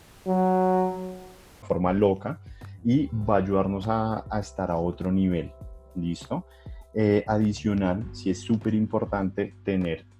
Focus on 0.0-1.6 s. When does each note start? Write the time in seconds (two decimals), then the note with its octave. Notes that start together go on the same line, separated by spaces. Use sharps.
0.27 F#3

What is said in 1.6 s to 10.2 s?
forma loca y va a ayudarnos a, estar a otro nivel. ¿Listo? Eh, adicional, sí es súper importante tener